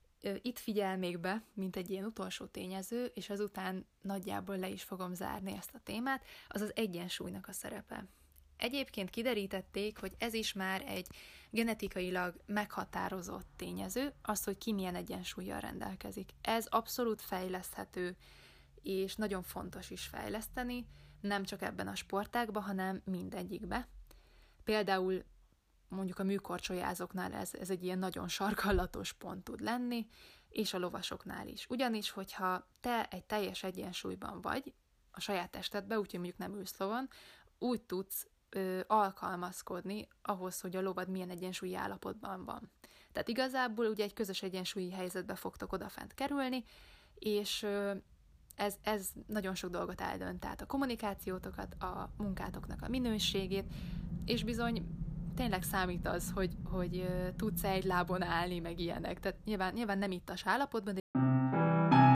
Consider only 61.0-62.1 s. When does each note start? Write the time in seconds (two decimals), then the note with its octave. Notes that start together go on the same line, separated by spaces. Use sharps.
61.15 C3
61.52 E3 G3
61.91 C3 G#5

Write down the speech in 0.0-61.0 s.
itt figyel még be, mint egy ilyen utolsó tényező, és azután nagyjából le is fogom zárni ezt a témát, az az egyensúlynak a szerepe. Egyébként kiderítették, hogy ez is már egy genetikailag meghatározott tényező, az, hogy ki milyen egyensúlyjal rendelkezik. Ez abszolút fejleszthető, és nagyon fontos is fejleszteni, nem csak ebben a sportágban, hanem mindegyikbe. Például mondjuk a műkorcsolyázóknál ez, ez egy ilyen nagyon sarkallatos pont tud lenni, és a lovasoknál is. Ugyanis, hogyha te egy teljes egyensúlyban vagy, a saját testedbe, úgyhogy mondjuk nem ülsz lovon, úgy tudsz ö, alkalmazkodni ahhoz, hogy a lovad milyen egyensúlyi állapotban van. Tehát igazából ugye egy közös egyensúlyi helyzetbe fogtok odafent kerülni, és ö, ez, ez nagyon sok dolgot eldönt, tehát a kommunikációtokat, a munkátoknak a minőségét, és bizony tényleg számít az, hogy, hogy tudsz egy lábon állni, meg ilyenek. Tehát nyilván, nyilván nem itt a állapotban, de